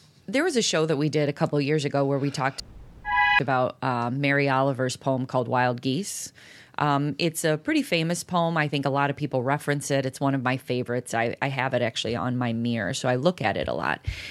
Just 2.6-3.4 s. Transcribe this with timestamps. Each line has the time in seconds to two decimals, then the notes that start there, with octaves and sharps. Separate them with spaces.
3.04 G#5 B5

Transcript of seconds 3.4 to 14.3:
about uh, Mary Oliver's poem called Wild Geese. Um, it's a pretty famous poem. I think a lot of people reference it. It's one of my favorites. I, I have it actually on my mirror, so I look at it a lot.